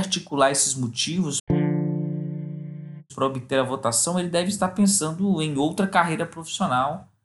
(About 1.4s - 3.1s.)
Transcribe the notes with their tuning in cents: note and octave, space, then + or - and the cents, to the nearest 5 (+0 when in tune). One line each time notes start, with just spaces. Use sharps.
D3 +0 F3 +0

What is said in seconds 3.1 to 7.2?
para obter a votação, ele deve estar pensando em outra carreira profissional,